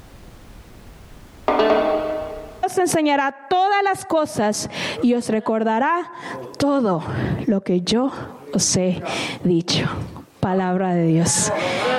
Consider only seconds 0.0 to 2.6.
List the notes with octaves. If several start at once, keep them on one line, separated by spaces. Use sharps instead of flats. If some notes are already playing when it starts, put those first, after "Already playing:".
D3
A3
D#3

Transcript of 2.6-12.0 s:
os enseñará todas las cosas y os recordará todo lo que yo os he dicho. Palabra de Dios.